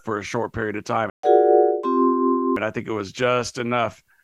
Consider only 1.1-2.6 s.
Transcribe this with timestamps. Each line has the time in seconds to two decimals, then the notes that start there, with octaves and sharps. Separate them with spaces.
1.23 F4 F#4 G#4 A#4 D5 F#5
1.83 C4 F4 G4 C6